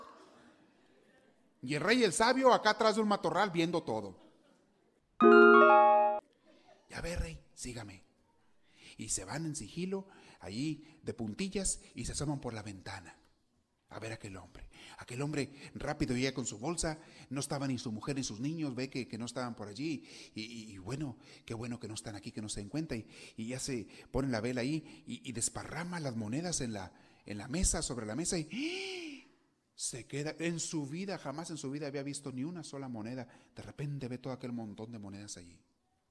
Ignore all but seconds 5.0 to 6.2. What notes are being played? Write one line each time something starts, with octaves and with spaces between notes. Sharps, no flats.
A#3 F4 G#4 D#6
F6
D#6
C#6
D#5
G#5